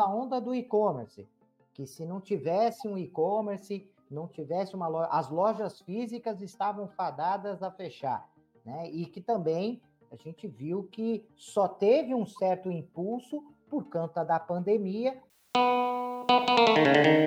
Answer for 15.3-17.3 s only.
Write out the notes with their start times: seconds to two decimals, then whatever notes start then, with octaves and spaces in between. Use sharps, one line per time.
15.55 B3
16.29 B3
16.48 B3
16.57 A#3
16.67 A3
16.76 D#3
16.85 C#3
16.95 D3
17.04 D#3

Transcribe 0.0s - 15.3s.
a onda do e-commerce, que se não tivesse um e-commerce, não tivesse uma loja, as lojas físicas estavam fadadas a fechar, né? E que também a gente viu que só teve um certo impulso por conta da pandemia,